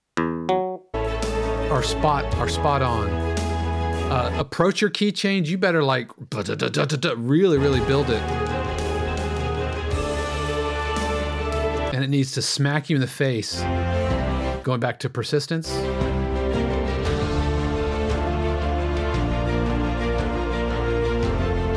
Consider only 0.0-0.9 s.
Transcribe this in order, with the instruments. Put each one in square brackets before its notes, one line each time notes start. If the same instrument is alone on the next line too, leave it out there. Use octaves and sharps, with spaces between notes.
[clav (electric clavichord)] E2
F#3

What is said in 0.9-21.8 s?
are spot are spot on uh, approach your key change, you better like really, really build it. And it needs to smack you in the face. Going back to persistence.